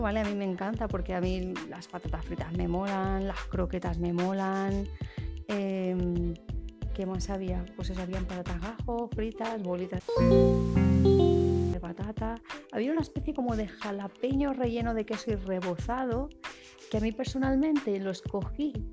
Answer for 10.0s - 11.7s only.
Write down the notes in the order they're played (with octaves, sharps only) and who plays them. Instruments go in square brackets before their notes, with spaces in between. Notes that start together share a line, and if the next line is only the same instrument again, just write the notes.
[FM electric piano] A#4
A#1 A#2 F3 A#3 C5
G4
F2 C3 G3 C4
G4
F4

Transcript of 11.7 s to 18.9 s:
de patata. Había una especie como de jalapeño relleno de queso y rebozado, que a mí personalmente lo escogí